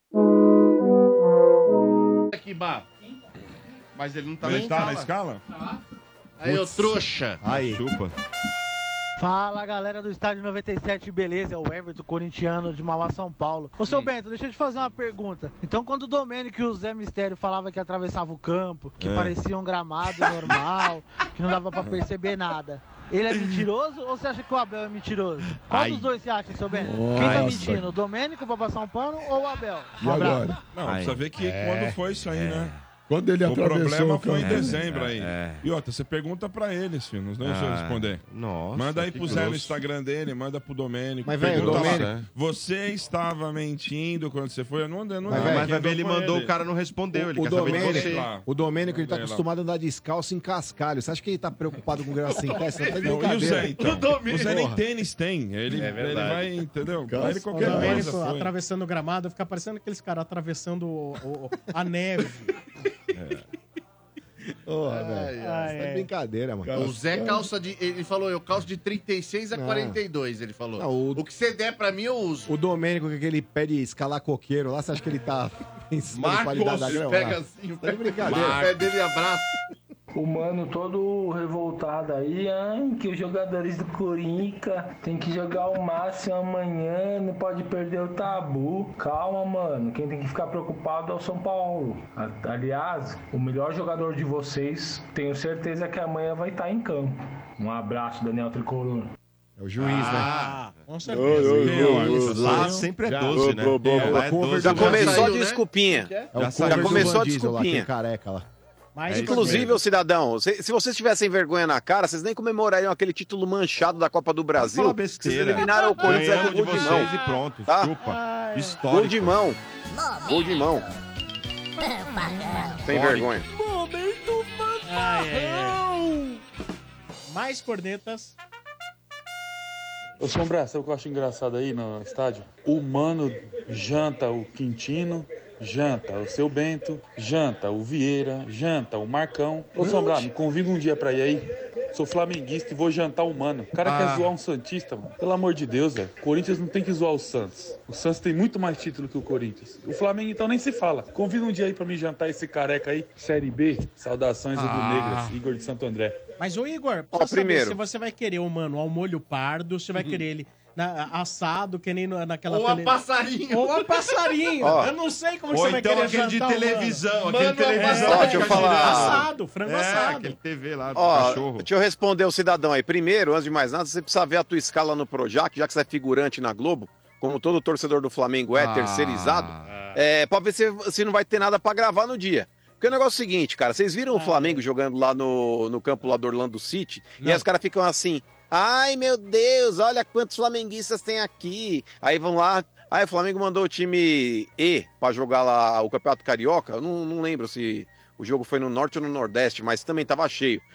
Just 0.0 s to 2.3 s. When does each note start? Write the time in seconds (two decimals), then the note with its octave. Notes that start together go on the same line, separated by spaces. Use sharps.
0.15 G#3 D#4 F4 B4
0.80 G3 B3 B4
1.18 F3
1.66 B2 G#3 D#4